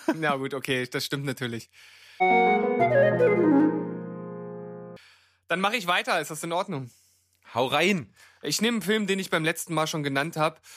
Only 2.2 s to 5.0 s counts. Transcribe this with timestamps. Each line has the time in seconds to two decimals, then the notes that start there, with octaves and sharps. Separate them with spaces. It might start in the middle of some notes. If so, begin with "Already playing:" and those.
Already playing: F#3 F#5
2.30 A#3
2.46 G#3
2.63 B3
2.79 B2 F5
2.90 D#5
2.95 G#3 C#5
3.03 D#5
3.11 F3
3.19 B4
3.27 G#3 G#4
3.36 F4
3.43 F3 D#4
3.51 C#4
3.60 A#3 D#4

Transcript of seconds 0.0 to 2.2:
Na gut, okay, das stimmt natürlich.